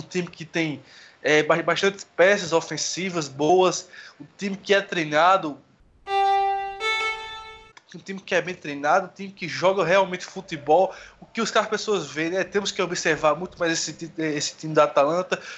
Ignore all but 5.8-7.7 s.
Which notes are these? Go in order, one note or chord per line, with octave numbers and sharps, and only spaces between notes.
G4
A4